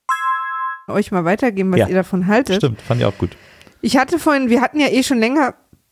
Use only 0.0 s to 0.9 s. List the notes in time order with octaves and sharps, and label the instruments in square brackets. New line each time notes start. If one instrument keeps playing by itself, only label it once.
[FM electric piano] C6 E6 G#6